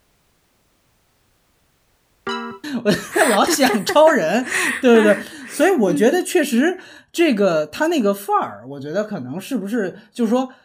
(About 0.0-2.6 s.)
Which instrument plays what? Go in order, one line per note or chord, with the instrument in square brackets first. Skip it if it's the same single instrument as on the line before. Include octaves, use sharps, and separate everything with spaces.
[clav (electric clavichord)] A#3 [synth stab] G4 B5 E6